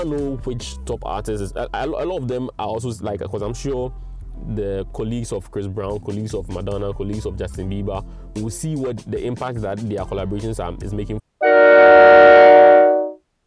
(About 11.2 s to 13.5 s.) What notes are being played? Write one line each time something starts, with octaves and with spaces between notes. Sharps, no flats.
D#4 F#4 A#4 D5 F#5